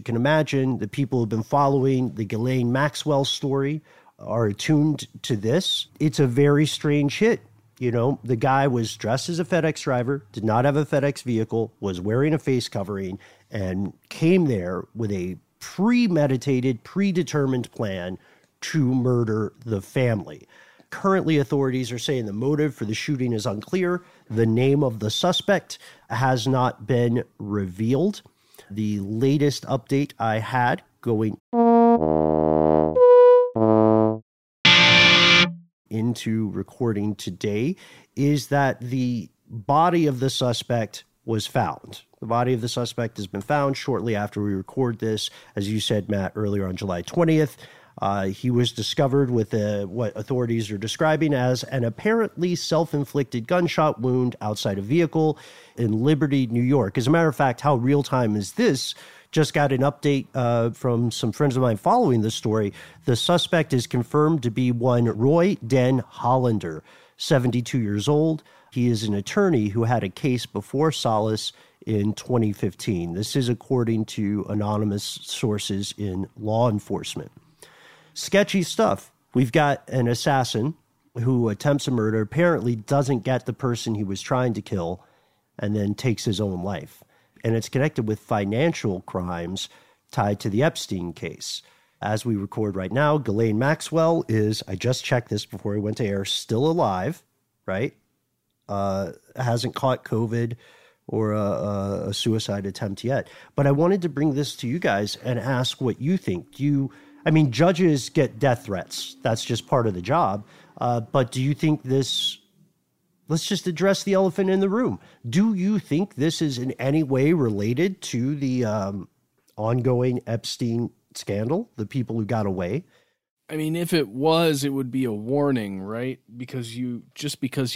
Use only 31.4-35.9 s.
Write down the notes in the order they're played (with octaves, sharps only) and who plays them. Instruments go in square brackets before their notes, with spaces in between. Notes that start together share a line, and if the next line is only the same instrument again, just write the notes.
[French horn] A#3
D#2
B4
A2
[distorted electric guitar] F3 D4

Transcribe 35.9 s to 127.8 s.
into recording today is that the body of the suspect was found. The body of the suspect has been found shortly after we record this, as you said, Matt, earlier on July 20th. Uh, he was discovered with a, what authorities are describing as an apparently self inflicted gunshot wound outside a vehicle in Liberty, New York. As a matter of fact, how real time is this? Just got an update uh, from some friends of mine following the story. The suspect is confirmed to be one Roy Den Hollander, 72 years old. He is an attorney who had a case before Salas in 2015. This is according to anonymous sources in law enforcement sketchy stuff. We've got an assassin who attempts a murder, apparently doesn't get the person he was trying to kill, and then takes his own life. And it's connected with financial crimes tied to the Epstein case. As we record right now, Ghislaine Maxwell is, I just checked this before I went to air, still alive, right? Uh, hasn't caught COVID or a, a, suicide attempt yet. But I wanted to bring this to you guys and ask what you think. Do you I mean, judges get death threats. That's just part of the job. Uh, but do you think this? Let's just address the elephant in the room. Do you think this is in any way related to the um, ongoing Epstein scandal, the people who got away? I mean, if it was, it would be a warning, right? Because you just because